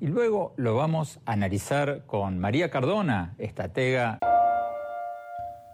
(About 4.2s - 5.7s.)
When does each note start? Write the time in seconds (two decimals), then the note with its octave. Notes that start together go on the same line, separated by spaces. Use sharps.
4.22 D5 F5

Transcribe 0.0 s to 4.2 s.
y luego lo vamos a analizar con María Cardona, estratega